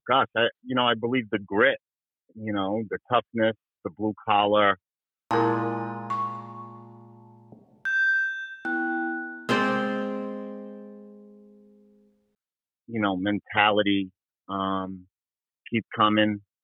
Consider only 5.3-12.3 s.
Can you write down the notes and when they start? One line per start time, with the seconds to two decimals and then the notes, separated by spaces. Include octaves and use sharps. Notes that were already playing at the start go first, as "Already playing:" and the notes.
5.31 A#2 G#3 E4 A#4 A5
6.10 C#6
7.85 G6
8.65 B3 E4 G5 F#6
9.49 G#3 C4 C5 D5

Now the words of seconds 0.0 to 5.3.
gosh, I, you know I believe the grit, you know the toughness, the blue collar,